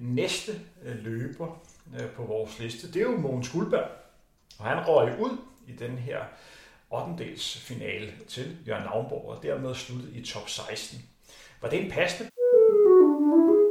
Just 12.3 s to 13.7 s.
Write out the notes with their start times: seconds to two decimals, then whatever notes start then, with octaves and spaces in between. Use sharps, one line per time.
12.39 B4
12.54 A4
12.70 G#4
12.86 F#4
13.01 D4
13.17 D4
13.32 E4
13.48 G#4